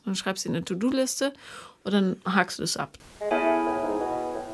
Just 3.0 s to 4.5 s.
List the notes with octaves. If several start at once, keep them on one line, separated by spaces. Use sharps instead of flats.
G#3
A3 B3 E4 G#4 C#5 G#5
A2
G#2
B2
A2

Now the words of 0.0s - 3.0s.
Dann schreibst du in eine To-Do-Liste und dann hakst du es ab.